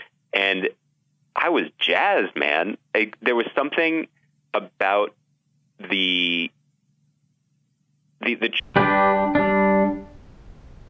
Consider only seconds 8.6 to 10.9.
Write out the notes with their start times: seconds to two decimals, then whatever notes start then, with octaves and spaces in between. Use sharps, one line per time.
8.76 G3 D4 G4 B4
9.35 G3 D4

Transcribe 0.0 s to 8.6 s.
And I was jazzed, man. I, there was something about the the the.